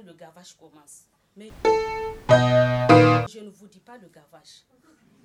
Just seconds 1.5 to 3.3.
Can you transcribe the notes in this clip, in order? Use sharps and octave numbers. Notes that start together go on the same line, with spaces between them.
A4
B2 D#5 G6
A#2 D#3 B4 F5 D#6 D7